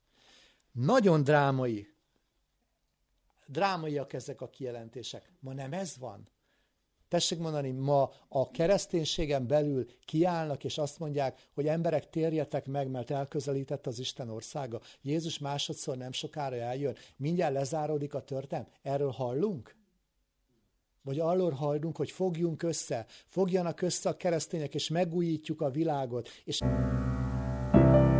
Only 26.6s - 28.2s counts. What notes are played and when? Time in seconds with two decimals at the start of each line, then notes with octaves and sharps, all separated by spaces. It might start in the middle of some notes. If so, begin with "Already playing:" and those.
Already playing: C2 B2 E5
27.74 C2 C3 E3 E5
27.94 D5